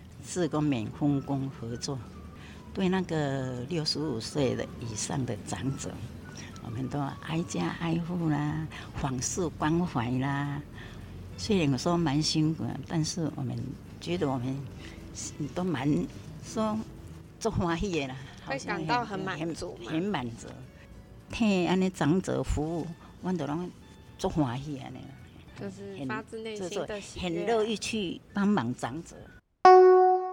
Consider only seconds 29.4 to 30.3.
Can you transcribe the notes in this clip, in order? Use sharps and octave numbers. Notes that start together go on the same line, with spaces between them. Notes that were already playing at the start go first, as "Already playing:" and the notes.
F#4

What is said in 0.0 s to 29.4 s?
是工免分工合作，对那个六十五岁的以上的长者，我们都挨家挨户啦，访视关怀啦。虽然我说蛮辛苦的，但是我们觉得我们都蛮说做欢喜的啦，好会像感到很满足吗很满足。替安尼长者服务，阮都拢做欢喜安尼啦。就是很发自内心的很乐意去帮忙长者，